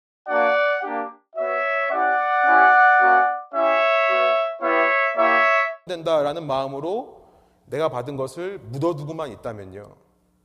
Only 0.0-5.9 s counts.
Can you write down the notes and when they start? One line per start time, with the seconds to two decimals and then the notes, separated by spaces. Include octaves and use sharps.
0.27 A#3 D4 F#4 D5 F#5
0.82 A#3 D4 G4
1.36 B3 F#4 C#5 E5
1.90 C#4 E4 G4 D5 F#5
2.45 C#4 E4 G4
2.99 A#3 C#4 F#4
3.53 C#4 E4 G4 C#5 E5
4.08 B3 F#4
4.62 B3 E4 G4 C#5 E5
5.16 A#3 E4 G4 C#5 E5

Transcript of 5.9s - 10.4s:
된다라는 마음으로 내가 받은 것을 묻어두고만 있다면요.